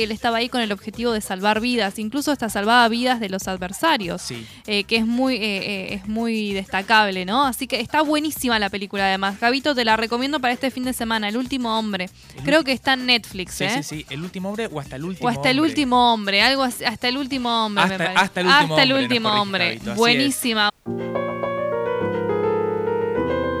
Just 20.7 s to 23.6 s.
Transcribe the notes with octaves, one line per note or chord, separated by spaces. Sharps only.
A#2 F3 G4
C5
C#5
C#5
C#5
D5
A#4
B4
G#2 F3 B4
A#4
G#4
A4
A#4
A#4
E2 C3 E3 B4
C5
C5